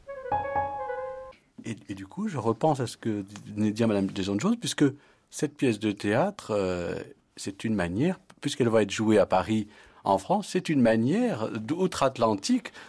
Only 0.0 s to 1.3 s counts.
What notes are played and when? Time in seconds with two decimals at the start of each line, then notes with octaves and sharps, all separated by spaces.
0.08 C#5
0.16 C5
0.24 B4
0.31 C5 G#5
0.43 C#5
0.56 G#5
0.79 C5
0.88 B4
0.97 C5